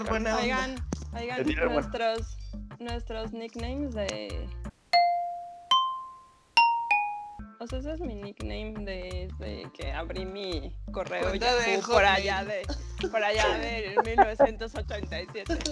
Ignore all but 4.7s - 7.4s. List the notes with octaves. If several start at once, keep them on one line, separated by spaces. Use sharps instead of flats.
F5
C6
A#5
G#5